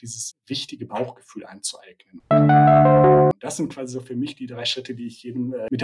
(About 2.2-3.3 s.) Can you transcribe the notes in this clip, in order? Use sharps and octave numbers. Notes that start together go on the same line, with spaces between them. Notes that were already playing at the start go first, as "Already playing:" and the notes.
D3 A3 D4 E5
F#5
E5
C5
F#4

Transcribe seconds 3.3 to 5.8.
Und das sind quasi so für mich die drei Schritte, die ich jedem äh, mit